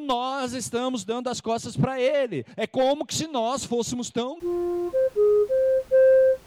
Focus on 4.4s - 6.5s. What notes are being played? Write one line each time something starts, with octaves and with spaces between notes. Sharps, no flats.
F4
C5
G#4
C5
C5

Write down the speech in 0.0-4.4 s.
nós estamos dando as costas para ele. É como que se nós fôssemos tão